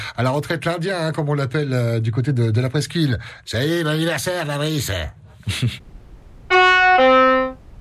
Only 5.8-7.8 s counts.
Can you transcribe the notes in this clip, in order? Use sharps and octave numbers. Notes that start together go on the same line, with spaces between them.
F#4
C4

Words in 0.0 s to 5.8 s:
à la retraite l'Indien, hein, comme on l'appelle euh, du côté de, la presqu'île. Est, bon anniversaire Fabrice